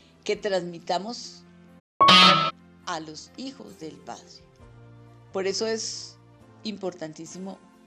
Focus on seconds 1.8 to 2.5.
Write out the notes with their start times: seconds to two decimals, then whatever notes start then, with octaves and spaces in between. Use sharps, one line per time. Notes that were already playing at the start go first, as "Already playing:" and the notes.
2.01 C#6
2.09 F#3 D#6
2.22 E6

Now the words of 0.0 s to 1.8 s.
que transmitamos